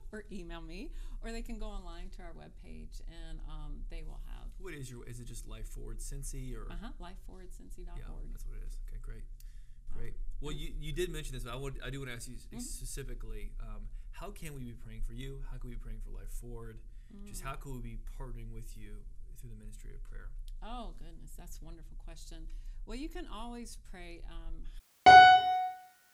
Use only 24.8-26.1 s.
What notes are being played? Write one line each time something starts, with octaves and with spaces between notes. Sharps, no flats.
F#5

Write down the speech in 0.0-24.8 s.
or email me, or they can go online to our webpage, and um, they will have. What is your? Is it just Life Forward Cincy or? Uh huh. LifeForwardCincy.org. Yeah, that's what it is. Okay, great. Great. Well, you, you did mention this, but I, would, I do want to ask you mm-hmm. specifically um, how can we be praying for you? How can we be praying for Life Forward? Just how can we be partnering with you through the ministry of prayer? Oh, goodness, that's a wonderful question. Well, you can always pray. Um,